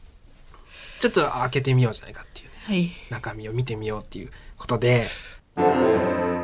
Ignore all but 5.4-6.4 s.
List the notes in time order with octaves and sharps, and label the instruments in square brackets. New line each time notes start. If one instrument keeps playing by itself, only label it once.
[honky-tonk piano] F2 F3 D4 A4 C5 [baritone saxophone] D3
[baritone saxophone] C3
A2
[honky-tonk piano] F2 F3 D4 A4 C5